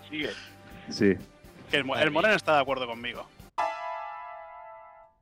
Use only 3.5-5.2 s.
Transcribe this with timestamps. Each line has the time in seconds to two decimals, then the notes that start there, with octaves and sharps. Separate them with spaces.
3.58 E5 F5 G#5 A5 B5 D6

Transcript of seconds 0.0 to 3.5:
sigue. Sí. Que el, el Moreno está de acuerdo conmigo.